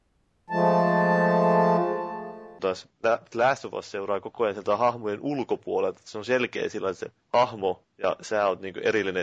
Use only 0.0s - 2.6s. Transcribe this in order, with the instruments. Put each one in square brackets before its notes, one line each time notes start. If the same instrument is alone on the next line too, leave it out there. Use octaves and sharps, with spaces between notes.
[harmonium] F3 G#3 A3 A5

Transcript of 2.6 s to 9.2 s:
taas Last of Us seuraa koko ajan sieltä hahmojen ulkopuolelta, että se on selkeä sillä, että se hahmo ja sä oot niinku erillinen,